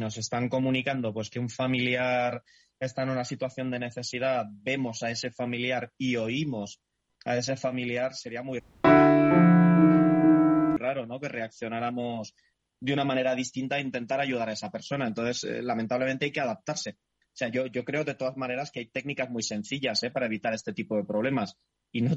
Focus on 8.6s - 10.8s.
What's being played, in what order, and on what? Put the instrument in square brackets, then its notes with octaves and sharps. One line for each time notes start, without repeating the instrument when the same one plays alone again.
[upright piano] D3 [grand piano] E4 F#4
[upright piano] F3
D#3
D#3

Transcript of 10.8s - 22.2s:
raro, ¿no? Que reaccionáramos de una manera distinta a intentar ayudar a esa persona. Entonces, eh, lamentablemente hay que adaptarse. O sea, yo, yo creo de todas maneras que hay técnicas muy sencillas ¿eh? para evitar este tipo de problemas y no